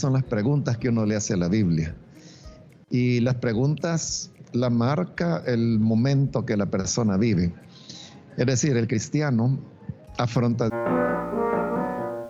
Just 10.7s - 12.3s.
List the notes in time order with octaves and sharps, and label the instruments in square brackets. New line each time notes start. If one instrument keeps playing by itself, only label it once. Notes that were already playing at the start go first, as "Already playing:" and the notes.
Already playing: [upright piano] A#2
[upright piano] A#1 [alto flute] B3
[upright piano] A#1
[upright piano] G#3 [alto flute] A#3
[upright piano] A#1
[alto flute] A#3
[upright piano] F#3 [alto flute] B3
[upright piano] A#2